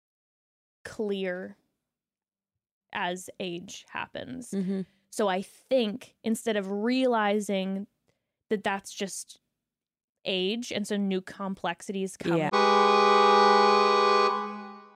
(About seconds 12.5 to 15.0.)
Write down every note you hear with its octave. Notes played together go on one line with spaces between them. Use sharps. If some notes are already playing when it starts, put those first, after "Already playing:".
G#3 G4 B4 C#6 D#6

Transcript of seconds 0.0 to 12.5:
clear as age happens. Mm-hmm. So I think instead of realizing that that's just age and so new complexities come Yeah.